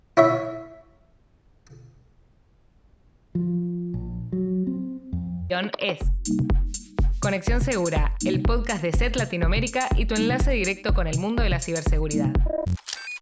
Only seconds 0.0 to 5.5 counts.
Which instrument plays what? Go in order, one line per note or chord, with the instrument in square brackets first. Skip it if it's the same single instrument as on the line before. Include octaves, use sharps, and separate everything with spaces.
[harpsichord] E4 C#5 E5
[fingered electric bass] F3
A#1
F#3
C4
F2